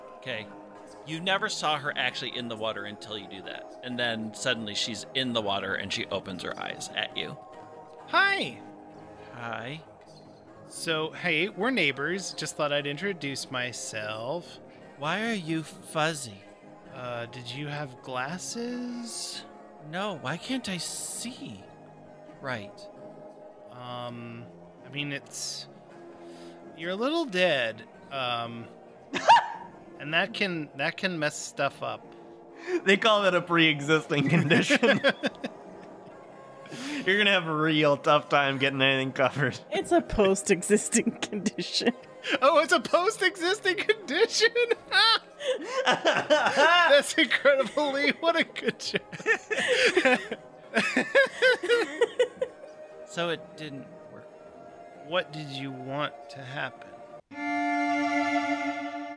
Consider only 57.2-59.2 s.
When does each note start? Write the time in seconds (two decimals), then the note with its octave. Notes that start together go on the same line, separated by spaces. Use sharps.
57.33 D4 F5